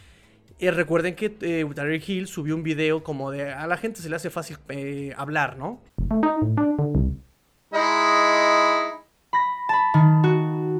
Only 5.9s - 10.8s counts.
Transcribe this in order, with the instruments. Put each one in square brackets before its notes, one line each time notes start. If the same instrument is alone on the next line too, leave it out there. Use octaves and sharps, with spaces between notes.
[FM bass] F1
A3
D#4
A2
D4
D3
C2
[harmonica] G#3 D#4 E4
[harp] B5 A#6
A5 B5
D#3
F#4